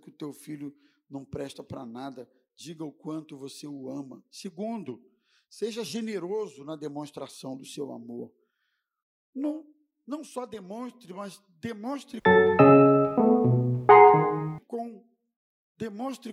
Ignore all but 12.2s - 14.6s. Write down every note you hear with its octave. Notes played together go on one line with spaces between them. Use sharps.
F#2 F#3 A4 A6
C#3 G#4 D#5 E6
A3 B3
B2
G#4 F#5 A#5 C6
D#3